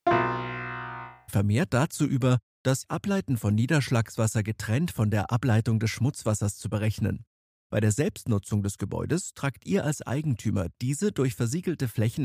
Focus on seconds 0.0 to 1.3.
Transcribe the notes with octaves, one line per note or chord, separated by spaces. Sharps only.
B1 F4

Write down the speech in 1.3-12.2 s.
vermehrt dazu über, das Ableiten von Niederschlagswasser getrennt von der Ableitung des Schmutzwassers zu berechnen. Bei der Selbstnutzung des Gebäudes tragt ihr als Eigentümer diese durch versiegelte Flächen